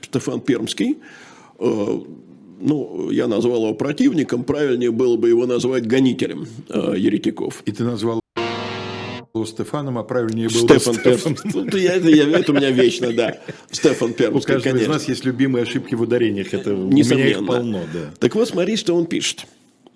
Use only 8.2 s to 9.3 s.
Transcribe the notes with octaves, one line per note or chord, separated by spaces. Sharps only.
E2 G#2 B2 A#3 F4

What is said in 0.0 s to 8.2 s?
Стефан Пермский, Э, ну, я назвал его противником, правильнее было бы его назвать гонителем э, еретиков. И ты назвал